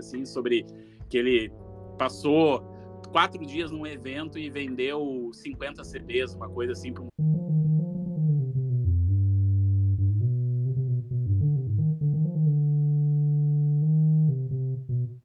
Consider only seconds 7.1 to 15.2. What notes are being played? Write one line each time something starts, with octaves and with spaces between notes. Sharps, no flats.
D#3
F3
D#3
D#3
F3
F3
F3
D#3
D3
C3
C3
B2
F2
G2
G2
G#2
B2
C3
C3
B2
B2
G2
D3
C3
G#2
D#3
D3
D#3
F3
D#3
D3
D#3
C3
C3
B2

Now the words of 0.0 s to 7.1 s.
assim, sobre que ele passou quatro dias num evento e vendeu 50 CDs, uma coisa assim, para um